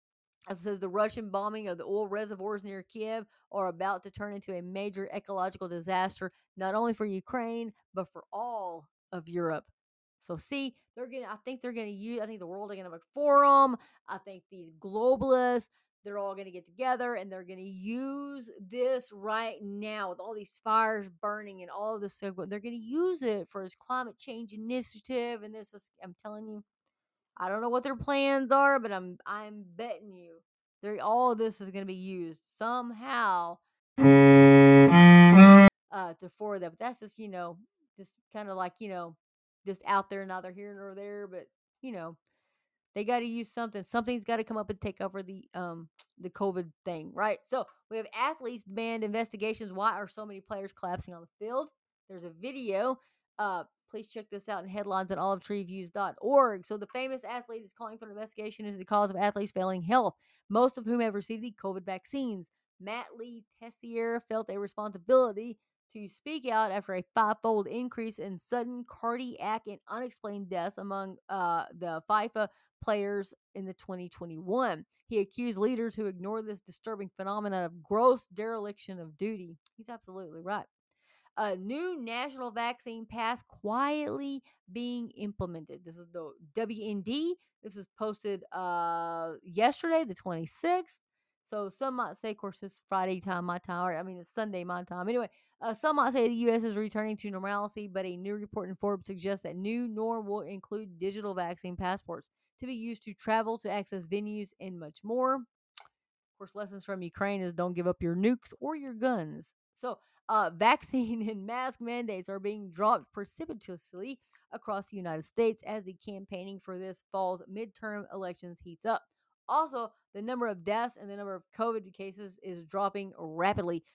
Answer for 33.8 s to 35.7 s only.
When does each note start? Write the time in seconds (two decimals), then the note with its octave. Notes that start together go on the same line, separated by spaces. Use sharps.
34.00 C#3
34.90 F3
35.35 G3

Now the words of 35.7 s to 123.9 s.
uh, to forward that. But that's just you know just kind of like you know just out there, neither here nor there. But you know they got to use something. Something's got to come up and take over the um the COVID thing, right? So we have athletes demand investigations. Why are so many players collapsing on the field? There's a video. Uh, please check this out in headlines at olivetreeviews.org. So the famous athlete is calling for an investigation into the cause of athletes failing health, most of whom have received the COVID vaccines. Matt Le Tissier felt a responsibility to speak out after a five-fold increase in sudden cardiac and unexplained deaths among uh, the FIFA players in the 2021. He accused leaders who ignore this disturbing phenomenon of gross dereliction of duty. He's absolutely right a new national vaccine pass quietly being implemented. This is the WND. This is posted uh yesterday, the 26th. So some might say, of course, it's Friday time, my time, or I mean, it's Sunday, my time. Anyway, uh, some might say the U.S. is returning to normalcy, but a new report in Forbes suggests that new norm will include digital vaccine passports to be used to travel, to access venues, and much more. Of course, lessons from Ukraine is don't give up your nukes or your guns. So, uh, vaccine and mask mandates are being dropped precipitously across the United States as the campaigning for this fall's midterm elections heats up. Also, the number of deaths and the number of COVID cases is dropping rapidly.